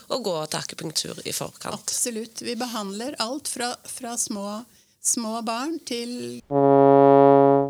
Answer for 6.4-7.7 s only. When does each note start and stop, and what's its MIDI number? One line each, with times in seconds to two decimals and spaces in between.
6.52 7.65 49